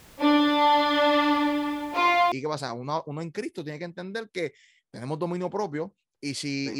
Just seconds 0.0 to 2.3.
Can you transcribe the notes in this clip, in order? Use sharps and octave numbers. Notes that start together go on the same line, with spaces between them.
D4
F4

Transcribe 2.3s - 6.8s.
¿Y qué pasa? Uno, uno en Cristo tiene que entender que tenemos dominio propio y si, Sí.